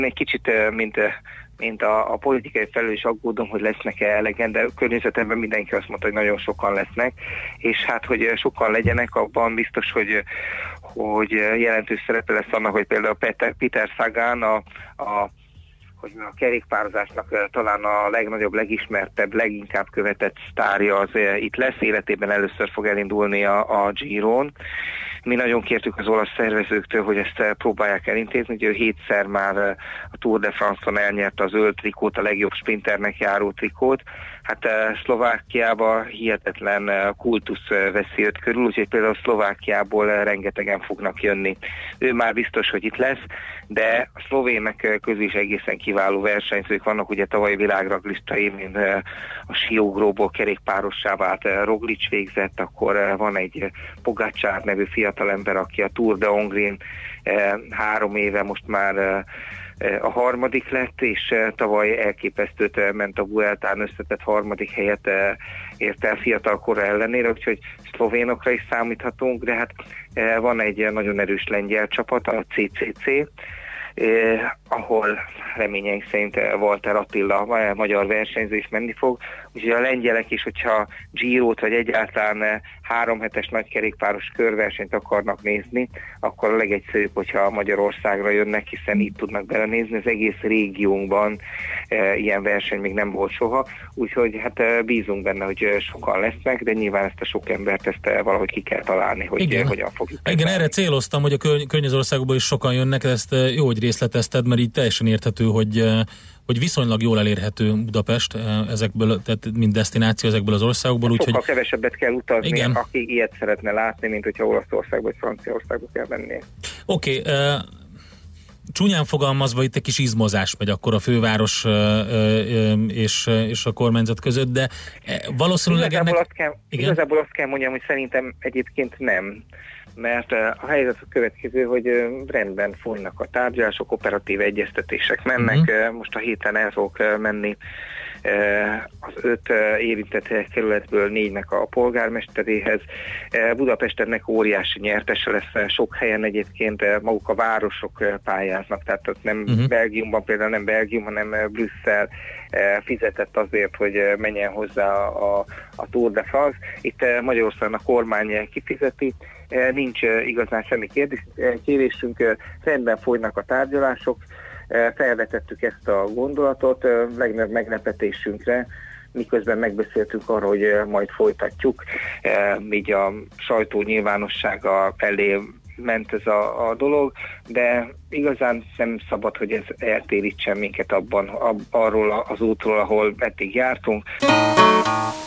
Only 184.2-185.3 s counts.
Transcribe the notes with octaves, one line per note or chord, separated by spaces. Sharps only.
C#4
A2 D#4
F#3 A3
A2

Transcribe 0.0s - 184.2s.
egy kicsit, mint, mint a, a politikai felül is aggódom, hogy lesznek-e elegen, de környezetemben mindenki azt mondta, hogy nagyon sokan lesznek, és hát, hogy sokan legyenek, abban biztos, hogy, hogy jelentős szerepe lesz annak, hogy például Peter, Peter Sagan a, a hogy a kerékpározásnak talán a legnagyobb, legismertebb, leginkább követett sztárja az itt lesz, életében először fog elindulni a, a Giron. Mi nagyon kértük az olasz szervezőktől, hogy ezt próbálják elintézni, hogy ő hétszer már a Tour de France-on elnyerte az zöld trikót, a legjobb sprinternek járó trikót. Hát ö, Szlovákiában hihetetlen kultusz veszi őt körül, úgyhogy például Szlovákiából rengetegen fognak jönni. Ő már biztos, hogy itt lesz, de a szlovének közül is egészen kiváló versenyzők vannak, ugye tavalyi világraglista évén ö, a siugróból kerékpárossá vált ö, Roglic végzett, akkor ö, van egy Pogácsár nevű fiatalember, aki a Tour de Hongrin három éve most már a harmadik lett, és tavaly elképesztőt ment a Vueltán összetett harmadik helyet ért el fiatal kora ellenére, úgyhogy szlovénokra is számíthatunk, de hát van egy nagyon erős lengyel csapat, a CCC, eh, ahol reményeink szerint eh, Walter Attila, eh, magyar versenyző is menni fog, Úgyhogy a lengyelek is, hogyha Girot vagy egyáltalán eh, három hetes nagykerékpáros körversenyt akarnak nézni, akkor a legegyszerűbb, hogyha Magyarországra jönnek, hiszen itt tudnak belenézni. Az egész régiónkban e, ilyen verseny még nem volt soha, úgyhogy hát e, bízunk benne, hogy e, sokan lesznek, de nyilván ezt a sok embert ezt e, valahogy ki kell találni, hogy Igen. Hogyan fogjuk. Igen, erre céloztam, hogy a körny- környező országokból is sokan jönnek, ezt eh, jó, hogy részletezted, mert így teljesen érthető, hogy eh, hogy viszonylag jól elérhető Budapest eh, ezekből, tehát mint destináció ezekből az országokból, Sokkal úgyhogy kevesebbet kell utazni, Igen. Aki ilyet szeretne látni, mint hogyha Olaszországba vagy Franciaországba kell menni. Oké, okay, uh, csúnyán fogalmazva itt egy kis izmozás megy akkor a főváros uh, uh, és, uh, és a kormányzat között, de eh, valószínűleg Igazából, ennek... azt kell, Igen? igazából azt kell mondjam, hogy szerintem egyébként nem. Mert eh, a helyzet a következő, hogy eh, rendben folynak a tárgyalások, operatív egyeztetések mennek. Uh-huh. Most a héten el fogok menni az öt érintett kerületből négynek a polgármesteréhez. Budapestennek óriási nyertese lesz, sok helyen egyébként maguk a városok pályáznak, tehát ott nem uh-huh. Belgiumban például nem Belgium, hanem Brüsszel fizetett azért, hogy menjen hozzá a, a, Tour de France. Itt Magyarországon a kormány kifizeti, nincs eh, igazán semmi kérdés, eh, kérésünk, rendben folynak a tárgyalások, felvetettük ezt a gondolatot, legnagyobb meglepetésünkre, miközben megbeszéltünk arról, hogy majd folytatjuk, így a sajtó nyilvánossága elé ment ez a, a dolog, de igazán nem szabad, hogy ez eltérítsen minket abban, ab, arról az útról, ahol eddig jártunk.